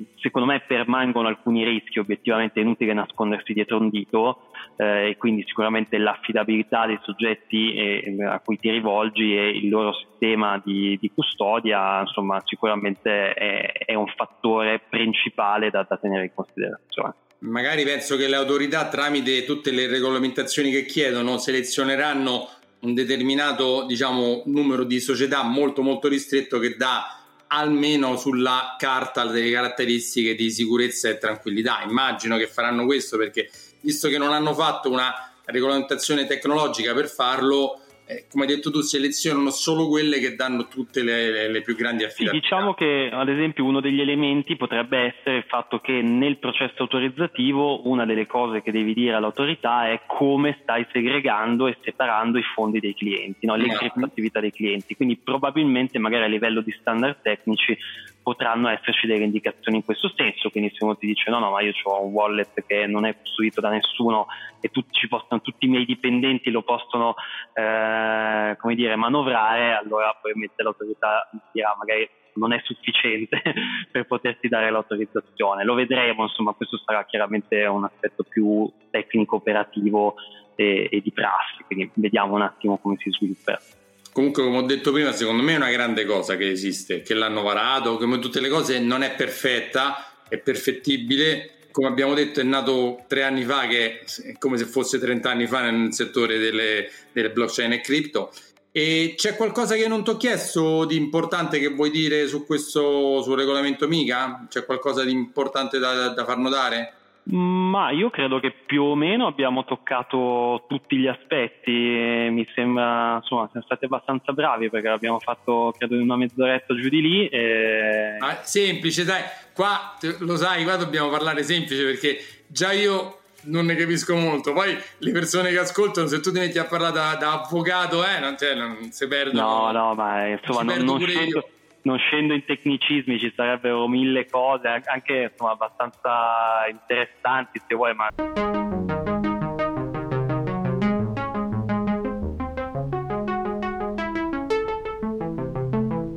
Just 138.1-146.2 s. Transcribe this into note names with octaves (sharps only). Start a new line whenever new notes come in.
D#4
G#3
D#4
F#2
D#3
G#3
D#4
D#3
D#4
C3
D#3
C3
D#3
F#3
C3
G#3
A2
C#4
G#3
A2
G#3
G#3
C4
D#2
C4
C4
C#3
F#4
G#3
F#4
G#3
F#4
G#3
E4
E4
C#4
A4
A4
A4
A3
E3
C3
C3
A3
E3